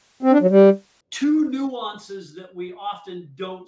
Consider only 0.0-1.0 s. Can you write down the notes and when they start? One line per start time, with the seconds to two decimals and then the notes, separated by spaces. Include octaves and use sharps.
0.23 C4
0.32 D4
0.41 F#3
0.50 G3